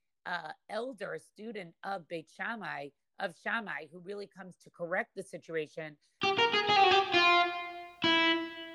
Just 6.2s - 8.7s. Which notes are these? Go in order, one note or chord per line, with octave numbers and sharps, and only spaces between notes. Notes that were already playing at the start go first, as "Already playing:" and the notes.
G4
A#4
G#4
G#4
G4
F#4
G4
F4
E4